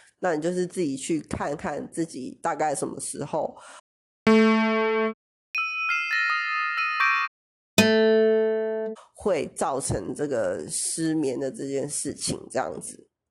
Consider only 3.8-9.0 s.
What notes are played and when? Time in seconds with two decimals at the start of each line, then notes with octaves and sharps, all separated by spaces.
4.27 A3
5.55 E6 D#7
5.89 F6 C7 E7
6.11 A6 A#6
6.30 D#6
6.77 E6 A#6 D#7
7.00 C#6 D6 G6 A#6 D7
7.78 A3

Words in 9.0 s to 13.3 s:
会造成这个失眠的这件事情，这样子，